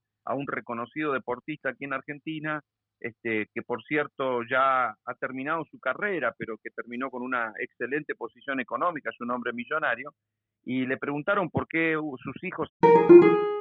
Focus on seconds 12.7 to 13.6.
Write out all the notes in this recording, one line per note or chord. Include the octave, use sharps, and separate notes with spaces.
A#4
G#4
F4
G#4